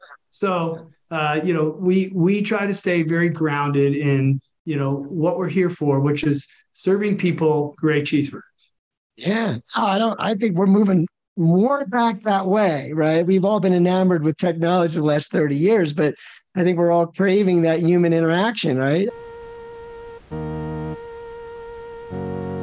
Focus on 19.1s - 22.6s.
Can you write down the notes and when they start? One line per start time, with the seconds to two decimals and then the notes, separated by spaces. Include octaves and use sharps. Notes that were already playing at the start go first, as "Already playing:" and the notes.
Already playing: A#4
20.31 D#2 D#3 A#3 A#4
22.10 F#2 C#3 F#3 A#3